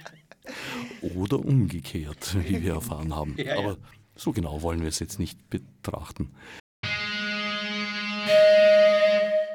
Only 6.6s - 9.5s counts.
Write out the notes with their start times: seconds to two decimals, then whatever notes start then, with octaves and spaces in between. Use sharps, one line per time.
6.84 G#3
8.27 G#3 D#5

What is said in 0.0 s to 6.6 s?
Oder umgekehrt, wie wir erfahren haben. Ja, Aber ja. So genau wollen wir es jetzt nicht betrachten.